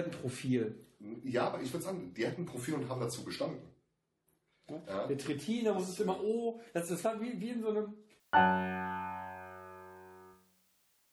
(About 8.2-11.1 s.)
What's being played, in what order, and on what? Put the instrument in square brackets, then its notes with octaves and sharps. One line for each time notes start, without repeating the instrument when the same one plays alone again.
[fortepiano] F#2 F#5 A5 F#6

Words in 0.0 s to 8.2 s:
hatten ein Profil. Ja, aber ich würde sagen, die hatten ein Profil und haben dazu gestanden. Ja. Der Trittin, da muss es immer, oh, das, das war wie, wie in so einem,